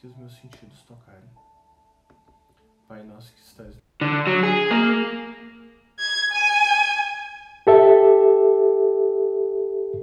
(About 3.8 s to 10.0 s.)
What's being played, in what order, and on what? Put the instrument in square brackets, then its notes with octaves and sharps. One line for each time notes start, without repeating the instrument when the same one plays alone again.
[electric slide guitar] D3
F#3
G#4
A#3
[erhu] G#6
G#5
[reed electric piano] G4 A4 E5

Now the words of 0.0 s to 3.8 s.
que os meus sentidos tocarem. Pai nosso que estais